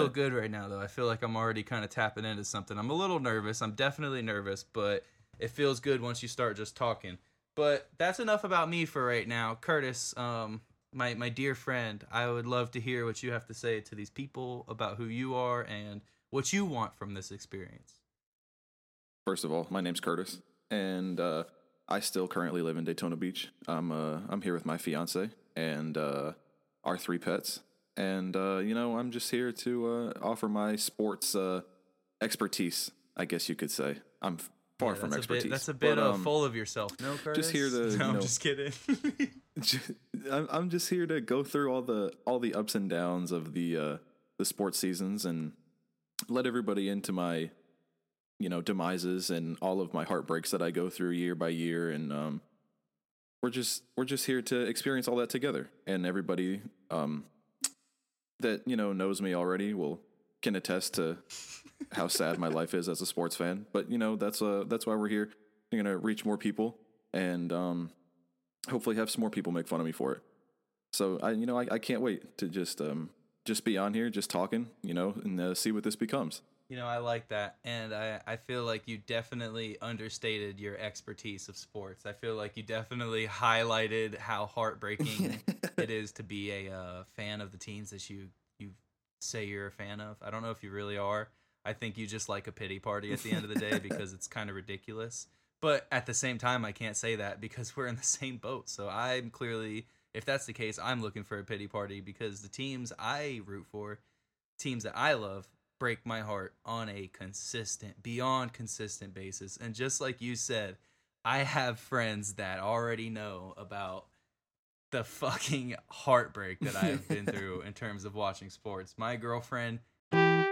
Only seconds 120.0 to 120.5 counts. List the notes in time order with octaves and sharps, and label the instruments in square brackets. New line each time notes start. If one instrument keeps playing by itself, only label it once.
[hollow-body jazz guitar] E3 [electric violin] G4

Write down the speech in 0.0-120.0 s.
feel good right now, though. I feel like I'm already kind of tapping into something. I'm a little nervous. I'm definitely nervous, but it feels good once you start just talking. But that's enough about me for right now, Curtis. Um, my my dear friend, I would love to hear what you have to say to these people about who you are and what you want from this experience. First of all, my name's Curtis, and uh, I still currently live in Daytona Beach. I'm uh, I'm here with my fiance and uh, our three pets, and uh, you know I'm just here to uh, offer my sports uh, expertise. I guess you could say I'm far Yeah, from expertise. A bit, that's a bit but, um, full of yourself, no, Curtis? here to, No, you I'm just kidding. I'm I'm just here to go through all the all the ups and downs of the uh, the sports seasons and let everybody into my you know demises and all of my heartbreaks that I go through year by year and um we're just we're just here to experience all that together and everybody um that you know knows me already will can attest to how sad my life is as a sports fan but you know that's uh that's why we're here going to reach more people and um hopefully have some more people make fun of me for it. So I, you know, I, I can't wait to just um just be on here, just talking, you know, and uh, see what this becomes. You know, I like that. And I, I feel like you definitely understated your expertise of sports. I feel like you definitely highlighted how heartbreaking it is to be a uh, fan of the teams that you, you say you're a fan of. I don't know if you really are. I think you just like a pity party at the end of the day because it's kind of ridiculous. But at the same time, I can't say that because we're in the same boat. So I'm clearly, if that's the case, I'm looking for a pity party because the teams I root for, teams that I love, break my heart on a consistent, beyond consistent basis. And just like you said, I have friends that already know about the fucking heartbreak that I've been through in terms of watching sports. My girlfriend